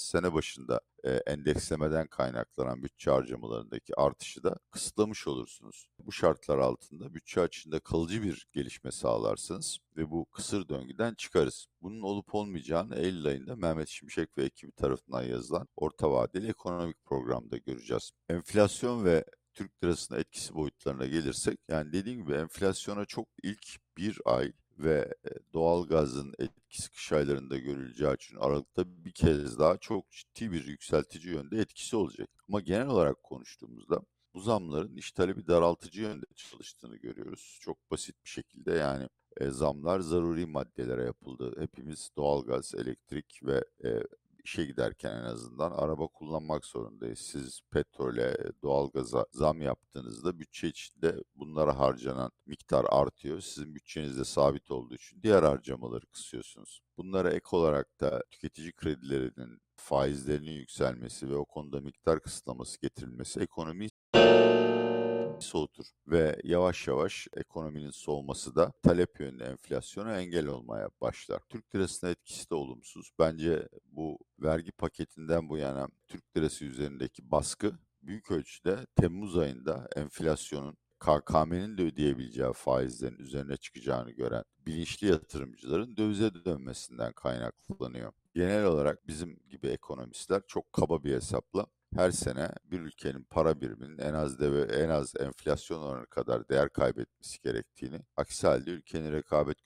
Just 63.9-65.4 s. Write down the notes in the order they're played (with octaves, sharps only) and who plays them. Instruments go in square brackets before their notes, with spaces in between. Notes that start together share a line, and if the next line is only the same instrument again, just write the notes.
[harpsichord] A#2 F#3 A3 C#4 D#4 A4